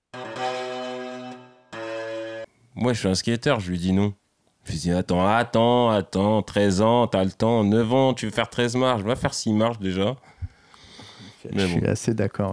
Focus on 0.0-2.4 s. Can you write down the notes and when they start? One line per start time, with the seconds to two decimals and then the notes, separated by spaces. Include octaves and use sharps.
0.14 B2
0.25 A2
0.36 B2
1.73 A2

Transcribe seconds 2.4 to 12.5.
Moi, je suis un skater, je lui dis non. Je lui dis, attends, attends, attends, 13 ans, t'as le temps, 9 ans, tu veux faire 13 marches, va faire 6 marches déjà. je suis assez d'accord.